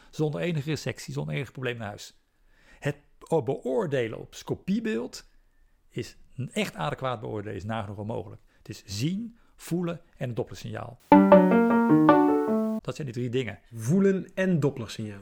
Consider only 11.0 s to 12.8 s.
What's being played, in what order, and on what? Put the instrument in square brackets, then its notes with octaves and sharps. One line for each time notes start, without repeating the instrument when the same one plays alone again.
[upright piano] G3 [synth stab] D4
[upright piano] F#3 [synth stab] D4
[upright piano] A#3
A#3
D#3
[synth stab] D4 [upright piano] F#4
[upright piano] A4
A3